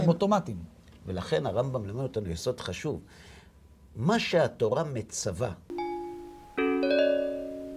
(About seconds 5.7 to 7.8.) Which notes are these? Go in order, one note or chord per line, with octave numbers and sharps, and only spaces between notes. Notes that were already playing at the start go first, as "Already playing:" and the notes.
Already playing: D4 F4
G#5
C#4 F#4 A4
C#5
D5
D#5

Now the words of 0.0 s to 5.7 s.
הם אוטומטיים. ולכן הרמב"ם לימד אותנו יסוד חשוב. מה שהתורה מצווה